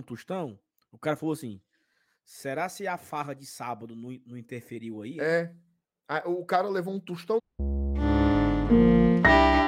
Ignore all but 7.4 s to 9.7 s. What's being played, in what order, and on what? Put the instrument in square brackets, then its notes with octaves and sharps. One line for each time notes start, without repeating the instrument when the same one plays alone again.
[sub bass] C#2
[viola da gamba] G#2 D4
[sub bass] G1
[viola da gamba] F3 [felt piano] A#3
[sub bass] C2 [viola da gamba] D4 E4 G4 [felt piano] A#6